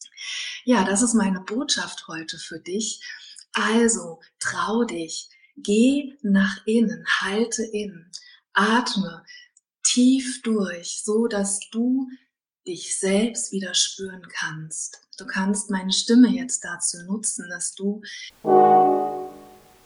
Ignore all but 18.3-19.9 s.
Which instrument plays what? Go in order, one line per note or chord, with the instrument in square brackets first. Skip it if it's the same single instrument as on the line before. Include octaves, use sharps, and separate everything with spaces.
[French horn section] D#3 G#3 D4 F#4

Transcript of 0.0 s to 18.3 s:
Ja, das ist meine Botschaft heute für dich. Also, trau dich, geh nach innen, halte in, atme tief durch, so dass du dich selbst wieder spüren kannst. Du kannst meine Stimme jetzt dazu nutzen, dass du